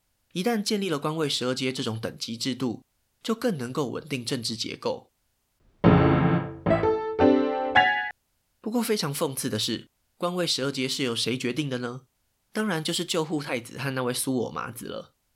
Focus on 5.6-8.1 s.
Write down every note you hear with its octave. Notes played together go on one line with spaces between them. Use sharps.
A1 F2 C#3
A1 E5
A4
C4 D4 G4 A4
F#5 G#5 G#6 A6 B6 F7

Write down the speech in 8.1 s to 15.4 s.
不过，非常讽刺的是，官位十二阶是由谁决定的呢？当然就是救护太子和那位苏我麻子了。